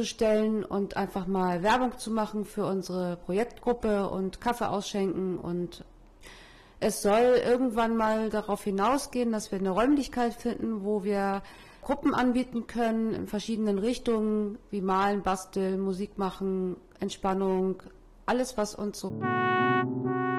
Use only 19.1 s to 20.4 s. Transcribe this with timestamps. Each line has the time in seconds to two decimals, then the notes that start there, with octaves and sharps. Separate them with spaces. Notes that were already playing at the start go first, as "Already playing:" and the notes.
Already playing: A2 D3
19.23 B2 F#4
19.58 B2
19.64 C3
20.04 C3 F#4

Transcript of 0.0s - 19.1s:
stellen und einfach mal Werbung zu machen für unsere Projektgruppe und Kaffee ausschenken und es soll irgendwann mal darauf hinausgehen, dass wir eine Räumlichkeit finden, wo wir Gruppen anbieten können in verschiedenen Richtungen, wie Malen, Basteln, Musik machen, Entspannung, alles, was uns so